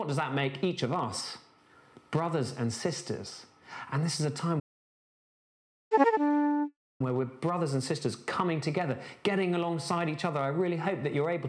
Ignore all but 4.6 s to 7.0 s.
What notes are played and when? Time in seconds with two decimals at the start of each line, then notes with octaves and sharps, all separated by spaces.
5.92 A4
5.98 C#4
6.05 A#4
6.12 A4
6.18 D4